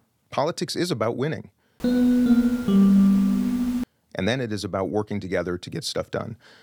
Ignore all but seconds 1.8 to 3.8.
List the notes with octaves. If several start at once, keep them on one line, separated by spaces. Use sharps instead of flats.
B3
A#3
G3